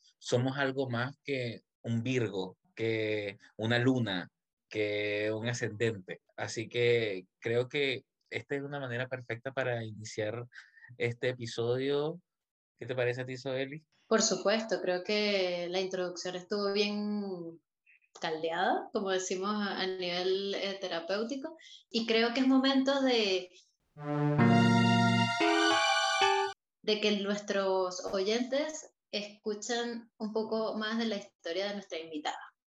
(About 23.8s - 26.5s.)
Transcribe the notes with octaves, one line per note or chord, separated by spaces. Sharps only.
D3
A#2 F#3 A#3 F5 A#5
E4 G#4 F5 G5 D6 F#6
E5 G#5 C#6
G4 G#5 A5